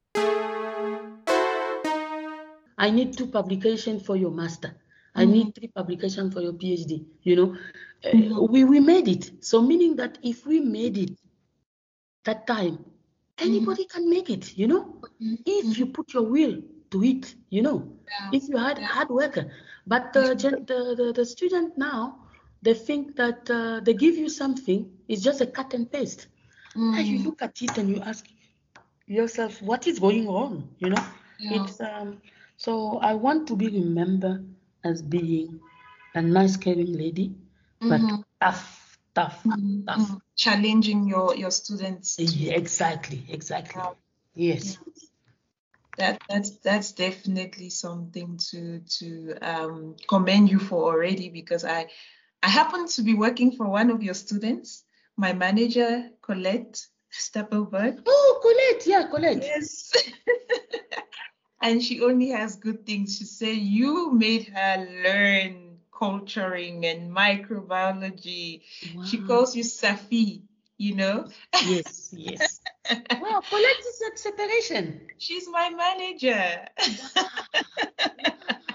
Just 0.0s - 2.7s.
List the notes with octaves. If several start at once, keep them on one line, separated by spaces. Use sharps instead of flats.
A3 G#4
E4 F#4 A4 C5
D#4